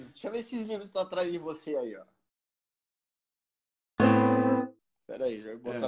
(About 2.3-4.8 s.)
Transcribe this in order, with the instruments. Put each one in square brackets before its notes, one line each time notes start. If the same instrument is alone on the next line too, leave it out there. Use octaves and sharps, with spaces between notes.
[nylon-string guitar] A2 C5 C#5 [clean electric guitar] B3 C4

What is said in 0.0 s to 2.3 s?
Deixa eu ver esses livros que estão atrás de você aí, ó.